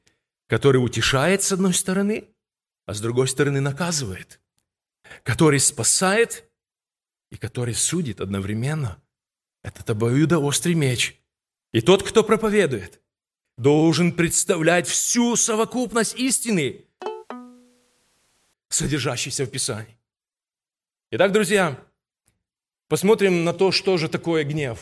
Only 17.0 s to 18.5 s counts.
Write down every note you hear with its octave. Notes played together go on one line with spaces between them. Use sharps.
F#4 A4
B3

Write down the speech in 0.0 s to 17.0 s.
который утешает с одной стороны, а с другой стороны наказывает, который спасает и который судит одновременно. Это обоюдоострый меч. И тот, кто проповедует, должен представлять всю совокупность истины,